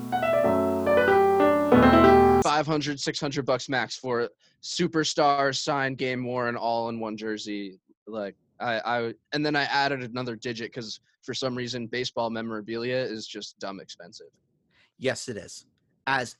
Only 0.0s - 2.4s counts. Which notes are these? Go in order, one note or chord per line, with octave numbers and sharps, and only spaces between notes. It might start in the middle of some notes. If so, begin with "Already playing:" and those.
Already playing: B2 A3
F#5
E5
D5
F#2 F#3 A3 E5
D5
B4
G4
D4
E2 B2 A3 B3
C4
E4
G4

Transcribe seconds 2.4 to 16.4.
500, 600 bucks max for superstar signed game worn all in one jersey. Like I, I, and then I added another digit because for some reason baseball memorabilia is just dumb expensive. yes, it is, as